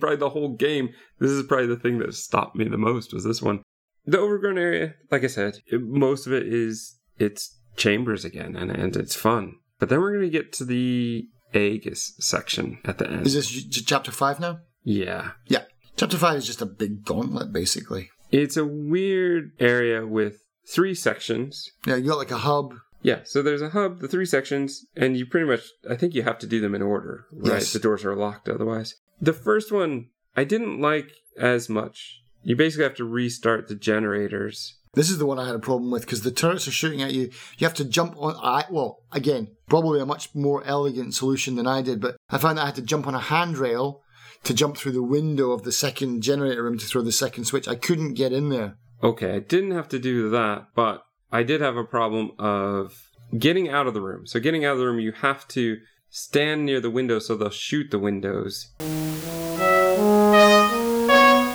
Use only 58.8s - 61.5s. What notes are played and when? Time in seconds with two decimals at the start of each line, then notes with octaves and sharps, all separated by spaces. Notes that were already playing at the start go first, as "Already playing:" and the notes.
Already playing: D#3
59.20 E3
59.58 F#3 E5
59.96 G#3
60.33 D#5
60.71 A#3
61.09 B3 C#5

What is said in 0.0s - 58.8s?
probably the whole game. This is probably the thing that stopped me the most was this one. The overgrown area, like I said, it- most of it is it's chambers again, and, and it's fun. But then we're going to get to the Aegis section at the end. Is this j- chapter five now? yeah. Yeah. Chapter five is just a big gauntlet, basically. It's a weird area with three sections. Yeah, you got like a hub. Yeah, so there's a hub, the three sections, and you pretty much, I think you have to do them in order, right? Yes. The doors are locked otherwise. The first one, I didn't like as much. You basically have to restart the generators. This is the one I had a problem with because the turrets are shooting at you. You have to jump on. I well, again, probably a much more elegant solution than I did, but I found that I had to jump on a handrail to jump through the window of the second generator room to throw the second switch. I couldn't get in there okay, I didn't have to do that, but I did have a problem of getting out of the room. So getting out of the room, you have to stand near the window so they'll shoot the windows